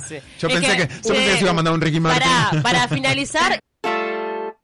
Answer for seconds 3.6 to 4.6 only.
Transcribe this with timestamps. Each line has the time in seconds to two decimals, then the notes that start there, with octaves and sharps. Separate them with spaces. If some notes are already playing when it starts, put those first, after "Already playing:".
3.84 G3 A3 F4 A4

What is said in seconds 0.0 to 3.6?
Sí, sí, sí. Yo Es pensé que, que- yo pensé que sí. se iba a mandar un Ricky Martin. Para, para finalizar,